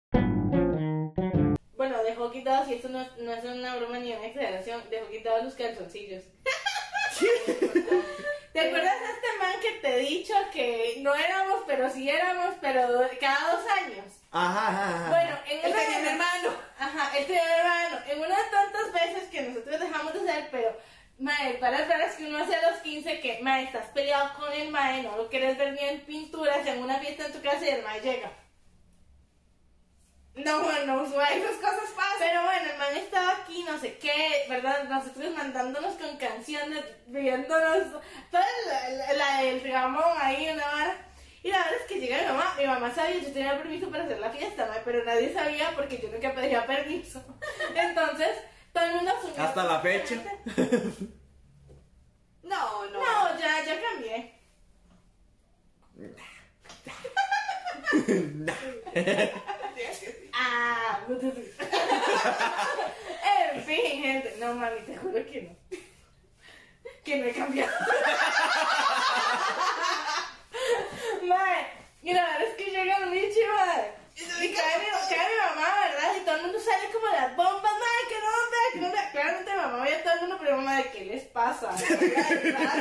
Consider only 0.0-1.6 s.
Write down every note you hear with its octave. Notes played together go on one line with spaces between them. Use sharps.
G1 A2 F#3 B3
A#1 F3 C#4
D#3
F#3
C#2 G2 D3 F3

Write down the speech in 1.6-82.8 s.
bueno, dejó quitados, y esto no, no es una broma ni una exageración, dejó quitados los calzoncillos. ¿Te acuerdas de este man que te he dicho que no éramos, pero sí éramos, pero do- cada dos años? Ajá, ajá, ajá. Bueno, en Él tenía un hermano. Ajá, él tenía hermano. En una de tantas veces que nosotros dejamos de hacer, pero, mae, para las raras que uno hace a los 15, que, mae, estás peleado con el mae, no lo quieres ver ni en pinturas, en una fiesta en tu casa y el mae llega. No, bueno, usual. Esas cosas pasan. Pero bueno, el man estaba aquí, no sé qué, ¿verdad? Nosotros mandándonos con canciones, viéndonos, toda la, la, la del Ramón ahí, una vara. Y la verdad es que llega mi mamá, mi mamá sabía, yo tenía permiso para hacer la fiesta, mae, pero nadie sabía porque yo nunca pedía permiso. Entonces, todo el mundo asumió. Hasta la fecha. No, no. No, ya, ya cambié. Ah, en fin, gente. No, mami, te juro que no. Que no he cambiado. Mae, y es que llega el mae. Y cae mi, cae mi mamá, ¿verdad? Y todo el mundo sale como las bombas, mae, que no vea, que no. Claramente mi mamá veía a todo el mundo, pero mamá, ¿qué les pasa?